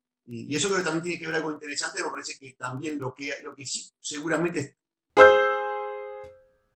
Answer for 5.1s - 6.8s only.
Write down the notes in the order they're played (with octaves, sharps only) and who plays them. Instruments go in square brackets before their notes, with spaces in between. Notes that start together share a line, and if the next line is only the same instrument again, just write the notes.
[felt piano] G#4 C5 E6 G6